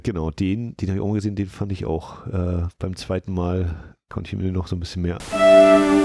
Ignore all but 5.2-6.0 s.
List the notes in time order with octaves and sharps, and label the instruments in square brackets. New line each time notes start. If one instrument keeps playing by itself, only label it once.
[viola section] G3 D4 E5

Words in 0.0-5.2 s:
genau, den, den habe ich auch gesehen, den fand ich auch äh, beim zweiten Mal konnte ich mir noch so ein bisschen mehr